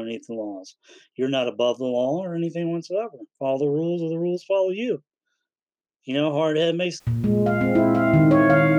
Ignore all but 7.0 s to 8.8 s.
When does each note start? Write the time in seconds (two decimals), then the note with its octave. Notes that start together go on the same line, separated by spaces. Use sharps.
7.07 A#2
7.24 G#3
7.46 F5
7.61 C4
7.75 E4
7.95 F5
8.14 D#3
8.31 C#5
8.50 F5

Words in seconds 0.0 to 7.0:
underneath the laws. You're not above the law or anything whatsoever. Follow the rules, or the rules follow you. You know, hard head makes